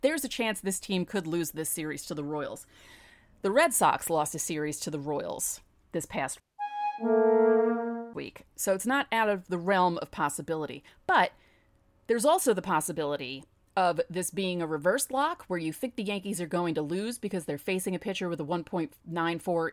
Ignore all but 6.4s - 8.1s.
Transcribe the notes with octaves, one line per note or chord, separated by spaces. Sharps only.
G#5
A3 A#3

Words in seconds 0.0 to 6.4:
there's a chance this team could lose this series to the Royals. The Red Sox lost a series to the Royals this past